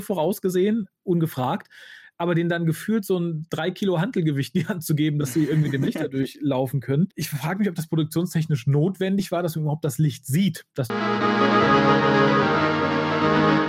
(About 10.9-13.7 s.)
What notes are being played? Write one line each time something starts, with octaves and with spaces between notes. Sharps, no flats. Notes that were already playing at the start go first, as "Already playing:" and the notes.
Already playing: A#2 G#3
E4
A#2 G#3 D#4
C#4
D#4
D#2 C#3 G#3 E4
G#4
A#4
D#2 C#3 G#3 A#4
G#4
B4
G2 D#3 A#3 G4
E4
D#4
G2 D#3 A#3 C#4
C#4
E4
D#2 D#3 G#3 D#4
B3
C#4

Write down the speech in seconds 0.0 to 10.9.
vorausgesehen, ungefragt aber denen dann gefühlt so ein drei Kilo Handelgewicht in die Hand zu geben, dass sie irgendwie dem Licht dadurch laufen können. Ich frage mich, ob das produktionstechnisch notwendig war, dass man überhaupt das Licht sieht, dass